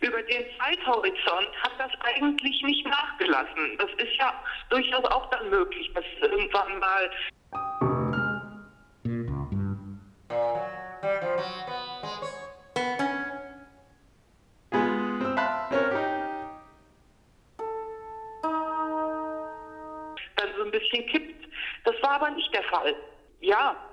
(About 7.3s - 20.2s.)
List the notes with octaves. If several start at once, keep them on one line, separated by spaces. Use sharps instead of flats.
G5 D#6
F1 D2 C#6
G#3 F6
A#2
C#2
G2
A#2
F#3
G3
F3
F#3
B3
G#3
C#5
B3
C#4
G#3 B3 F4 G#4
C4 E6
E5 F5 A5 B5 C6 F#6
C4 C#4 A#4 C#5
D#4 G4
A4
D#4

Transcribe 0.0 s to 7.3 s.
Über den Zeithorizont hat das eigentlich nicht nachgelassen. Das ist ja durchaus auch dann möglich, dass irgendwann mal